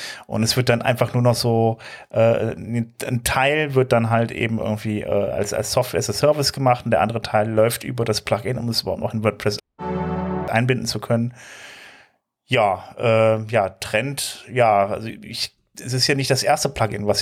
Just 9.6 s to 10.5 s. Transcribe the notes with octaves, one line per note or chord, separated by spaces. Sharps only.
E2 D3 F#3 A4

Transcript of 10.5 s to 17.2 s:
einbinden zu können. Ja, äh, ja, Trend, ja, also ich es ist ja nicht das erste Plugin, was